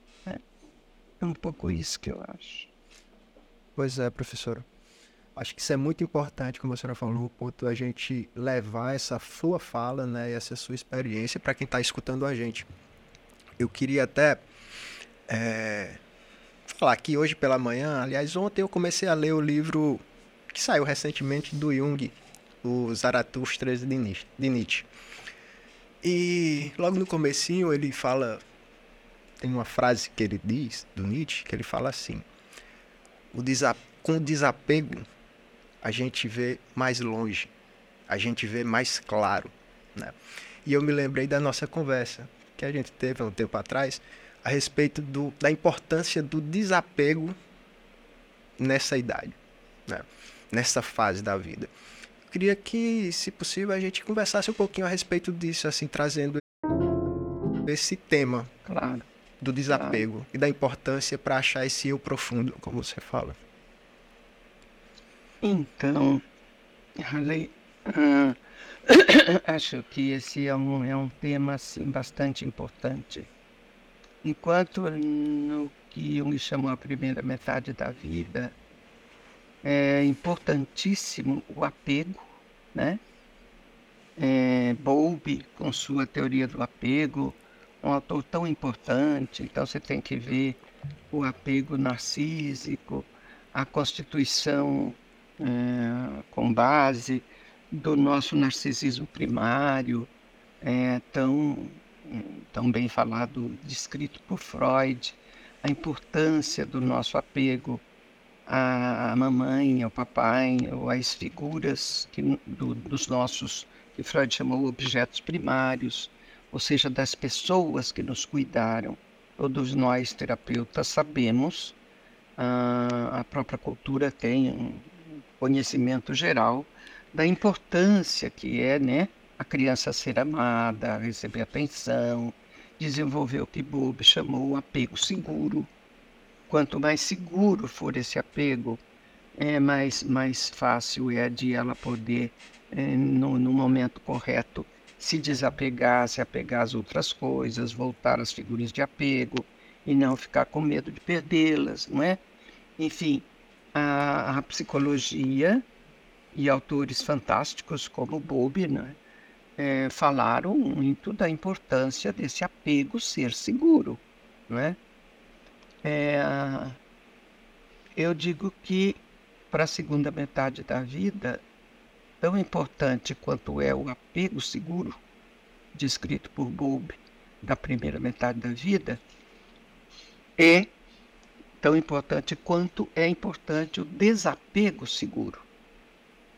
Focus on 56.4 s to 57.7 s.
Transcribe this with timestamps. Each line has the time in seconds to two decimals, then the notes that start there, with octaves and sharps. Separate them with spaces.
56.63 D#4
56.68 F1 F2 C#3 F3 E4
56.80 F4
56.87 E4
57.06 F4
57.42 C3 E3 G#3 G4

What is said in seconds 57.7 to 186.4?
esse tema claro. do desapego claro. e da importância para achar esse eu profundo, como você fala. Então, Uh, acho que esse é um, é um tema assim, bastante importante. Enquanto no que Jung chamou a primeira metade da vida, é importantíssimo o apego, né? É, Bowlby, com sua teoria do apego, um autor tão importante, então você tem que ver o apego narcísico, a constituição é, com base do nosso narcisismo primário, é, tão, tão bem falado, descrito por Freud, a importância do nosso apego à mamãe, ao papai, ou às figuras que, do, dos nossos, que Freud chamou objetos primários, ou seja, das pessoas que nos cuidaram. Todos nós, terapeutas, sabemos, a própria cultura tem conhecimento geral da importância que é né, a criança ser amada, receber atenção, desenvolver o que Bob chamou o apego seguro. Quanto mais seguro for esse apego, é mais, mais fácil é de ela poder, é, no, no momento correto, se desapegar, se apegar às outras coisas, voltar às figuras de apego e não ficar com medo de perdê-las, não é? Enfim, a, a psicologia e autores fantásticos como Bowlby né, é, falaram muito da importância desse apego ser seguro. Né? É, eu digo que para a segunda metade da vida, tão importante quanto é o apego seguro, descrito por Bowlby, da primeira metade da vida, é tão importante quanto é importante o desapego seguro.